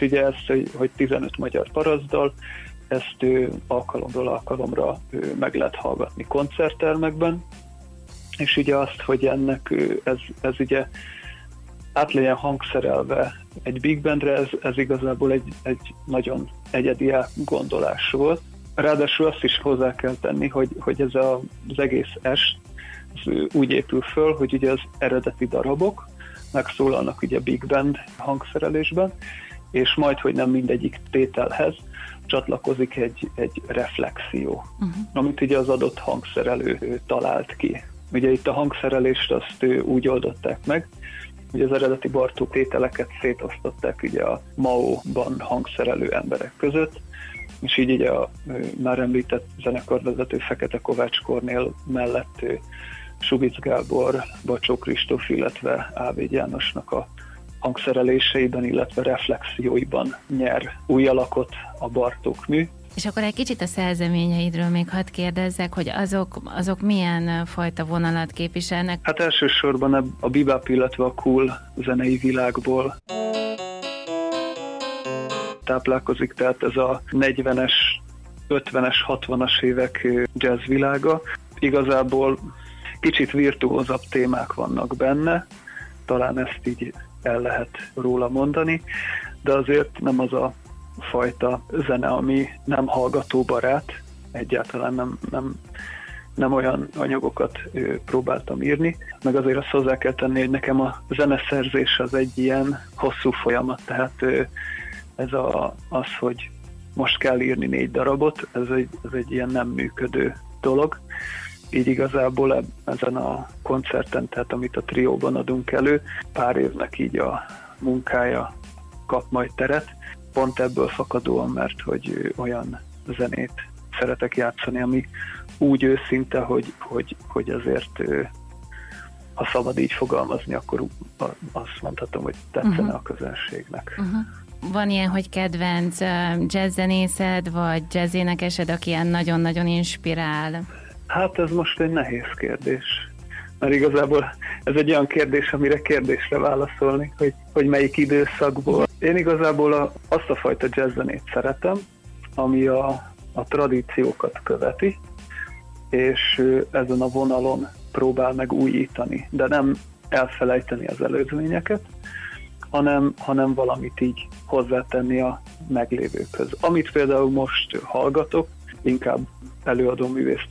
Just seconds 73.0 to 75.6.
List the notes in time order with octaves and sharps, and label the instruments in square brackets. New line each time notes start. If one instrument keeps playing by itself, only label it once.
[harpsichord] F#3 [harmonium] A3
[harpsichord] C#4 E4
F#3
C#4 E4
[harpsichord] E3 [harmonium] E4
[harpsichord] C4 D#4
[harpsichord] E3 [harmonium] C#4
[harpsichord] C4 D#4
[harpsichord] C3 [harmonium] A3
[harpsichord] D#3 G#3 C4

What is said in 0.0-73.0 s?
ugye ezt, hogy, hogy 15 magyar parazdal, ezt ő alkalomról alkalomra ő meg lehet hallgatni koncerttermekben, és ugye azt, hogy ennek ez, ez ugye át legyen hangszerelve egy big bandre, ez, ez igazából egy, egy nagyon egyedi gondolás volt. Ráadásul azt is hozzá kell tenni, hogy, hogy ez a, az egész est ez úgy épül föl, hogy ugye az eredeti darabok megszólalnak ugye Big Band hangszerelésben, és majd, hogy nem mindegyik tételhez csatlakozik egy, egy reflexió, uh-huh. amit ugye az adott hangszerelő talált ki. Ugye itt a hangszerelést azt úgy oldották meg, hogy az eredeti Bartó tételeket szétosztották ugye a Mao-ban hangszerelő emberek között, és így ugye a már említett zenekarvezető Fekete Kovács Kornél mellett Subic Gábor, Bacsó Kristóf, illetve Ávéd Jánosnak a hangszereléseiben, illetve reflexióiban nyer új alakot a Bartók mű. És akkor egy kicsit a szerzeményeidről még hadd kérdezzek, hogy azok, azok milyen fajta vonalat képviselnek? Hát elsősorban a bebop, illetve a cool zenei világból